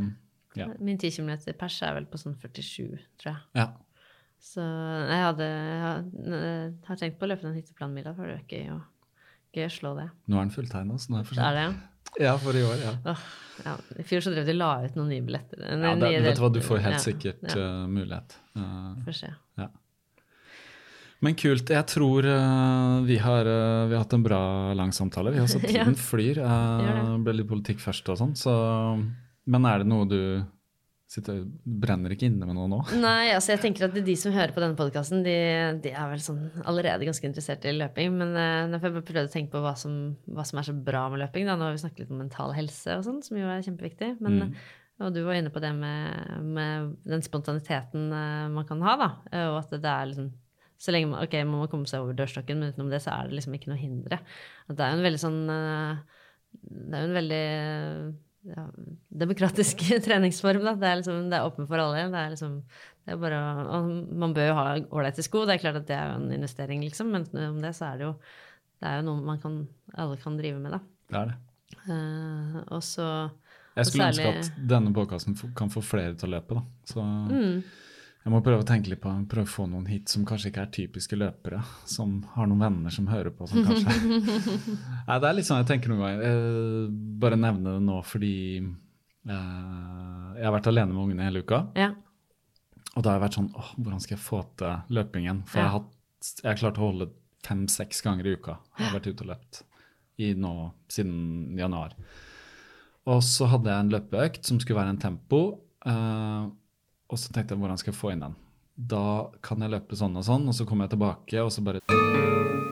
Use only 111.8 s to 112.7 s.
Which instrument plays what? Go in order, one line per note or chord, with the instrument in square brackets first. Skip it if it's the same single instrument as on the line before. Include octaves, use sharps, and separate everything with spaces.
[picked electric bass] G#2 E3 A#3 [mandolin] A4 D5 [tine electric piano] D#6
[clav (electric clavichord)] C#3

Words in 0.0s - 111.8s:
ja. Min 10 km pers er vel på sånn 47, tror jeg. ja. Så jeg hadde jeg har, jeg har tenkt på å løpe den hytteplanmila, for det er gøy å, slå det. Nå er den fulltegna, så nå er det for Det sent. Det, Ja, for i år, ja. ja. Åh, ja. I fjor så drev de la ut noen nye billetter. ja nye vet du hva, du får helt sikkert Ja, eh, mulighet. Uh, får se. ja. Men kult. Jeg tror uh, vi, har, uh, vi har hatt en bra lang samtale. Vi har Ja. tiden flyr. Uh, ble litt politikk først og sånn. Så, men er det noe du sitter, brenner ikke inne med noe nå? Nei, altså jeg tenker at de som hører på denne podkasten, de, de er vel sånn allerede ganske interessert i løping. Men uh, får jeg prøve å tenke på hva som, hva som er så bra med løping. Da. Nå har vi snakket litt om mental helse og sånn, som jo er kjempeviktig. Men, Mm. Og du var inne på det med, med den spontaniteten eh, man kan ha, da. eh, Og at det er liksom så lenge man, ok, man må komme seg over dørstokken, men utenom det så er det liksom ikke noe hindre. At det er jo en veldig sånn eh, Det er jo en veldig demokratisk treningsform, da. Det er liksom, det er åpent for alle. Det er liksom det er bare, Man bør jo ha ålreite sko, det er klart at det er jo en investering, liksom, men om det så er det jo det er jo noe man kan, alle kan drive med, da. Det er det. Uh, og så Jeg skulle særlig, ønske at denne podkasten kan få flere til å løpe. Da. Så Mm. Jeg må prøve å tenke litt på prøve å få noen hit som kanskje ikke er typiske løpere. Som har noen venner som hører på, som kanskje Nei, Det er litt sånn jeg tenker noen ganger. Eh, bare nevne det nå fordi eh, jeg har vært alene med ungene hele uka. Ja. Og da har jeg vært sånn åh, hvordan skal jeg få til løpingen? For jeg, har hatt, jeg har klart å holde fem-seks ganger i uka. Jeg har vært ute og løpt i nå siden januar. Og så hadde jeg en løpeøkt som skulle være en tempo. eh, og så tenkte jeg hvordan skal jeg få inn den? Da kan jeg løpe sånn og sånn, og så kommer jeg tilbake, og så bare